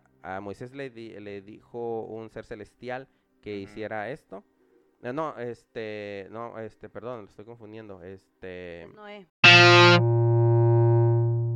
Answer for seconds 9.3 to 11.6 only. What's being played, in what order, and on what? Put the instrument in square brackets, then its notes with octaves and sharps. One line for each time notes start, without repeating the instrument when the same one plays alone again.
[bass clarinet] A#2 [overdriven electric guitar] F3